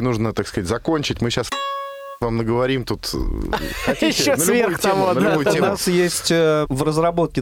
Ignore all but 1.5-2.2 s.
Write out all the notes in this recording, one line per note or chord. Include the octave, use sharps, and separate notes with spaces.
C#5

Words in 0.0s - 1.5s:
нужно, так сказать, закончить. Мы сейчас